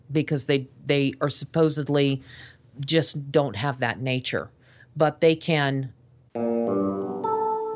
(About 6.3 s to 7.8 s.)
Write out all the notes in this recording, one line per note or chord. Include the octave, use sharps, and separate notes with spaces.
A#2
G2
B1
A4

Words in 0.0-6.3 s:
because they they are supposedly just don't have that nature. But they can